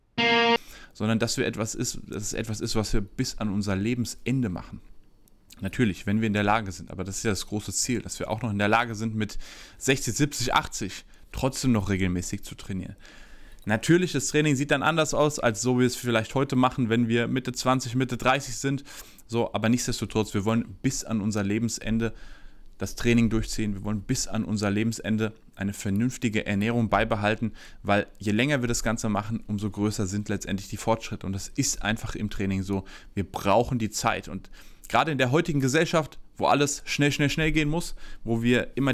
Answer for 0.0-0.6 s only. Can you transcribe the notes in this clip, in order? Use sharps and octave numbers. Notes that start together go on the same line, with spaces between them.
A#3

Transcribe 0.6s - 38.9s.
sondern dass wir etwas ist, dass es etwas ist, was wir bis an unser Lebensende machen. Natürlich, wenn wir in der Lage sind, aber das ist ja das große Ziel, dass wir auch noch in der Lage sind, mit 60, 70, 80 trotzdem noch regelmäßig zu trainieren. Natürlich, das Training sieht dann anders aus, als so wie wir es vielleicht heute machen, wenn wir Mitte 20, Mitte 30 sind. So, aber nichtsdestotrotz, wir wollen bis an unser Lebensende das Training durchziehen. Wir wollen bis an unser Lebensende eine vernünftige Ernährung beibehalten, weil je länger wir das Ganze machen, umso größer sind letztendlich die Fortschritte. Und das ist einfach im Training so. Wir brauchen die Zeit. Und gerade in der heutigen Gesellschaft, wo alles schnell, schnell, schnell gehen muss, wo wir immer